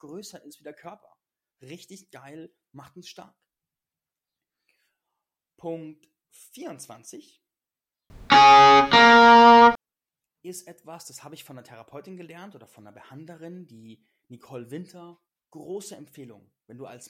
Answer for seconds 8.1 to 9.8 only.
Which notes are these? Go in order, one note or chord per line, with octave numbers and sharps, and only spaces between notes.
C#4 G#4
A#3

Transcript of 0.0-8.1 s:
größer ist wie der Körper. Richtig geil, macht uns stark. Punkt 24